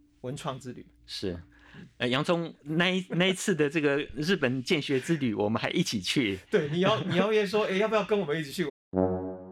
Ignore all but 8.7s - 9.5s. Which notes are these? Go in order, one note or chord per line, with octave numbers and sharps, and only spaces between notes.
F#2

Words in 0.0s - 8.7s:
文创之旅？是。呃，洋葱那一那一次的这个日本见学之旅，我们还一起去。对，你要你要约说，哎，要不要跟我们一起去？